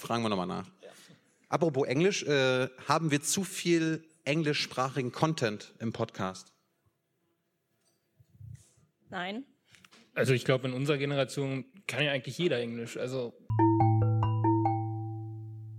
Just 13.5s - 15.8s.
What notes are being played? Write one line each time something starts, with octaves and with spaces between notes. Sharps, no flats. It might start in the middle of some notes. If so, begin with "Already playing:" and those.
Already playing: A2 B5
E4
A2 G5
A2 B4
A2 B5
E4
G5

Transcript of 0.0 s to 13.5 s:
fragen wir nochmal nach. Apropos Englisch, äh, haben wir zu viel englischsprachigen Content im Podcast? Nein? Also ich glaube, in unserer Generation kann ja eigentlich jeder Englisch. Also